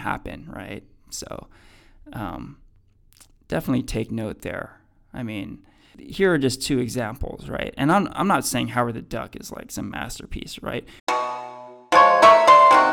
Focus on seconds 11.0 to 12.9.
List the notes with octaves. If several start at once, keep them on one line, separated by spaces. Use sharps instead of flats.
B2
F3 G#3 C#5
A3 A#4 E5 C#6
D5 C6
C3 D#3 F#4